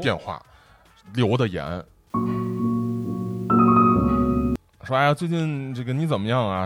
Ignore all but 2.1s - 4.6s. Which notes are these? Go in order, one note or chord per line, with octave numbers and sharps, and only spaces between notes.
A#2 F#3 A#3 C#6
A#2 F#3 A#3
A#2 F#3 A#3
A#2 F#3 A#3 E6
D#6
C#6
D#6
C#2 B2 A#3 C#4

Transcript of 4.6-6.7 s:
说哎呀，最近这个你怎么样啊？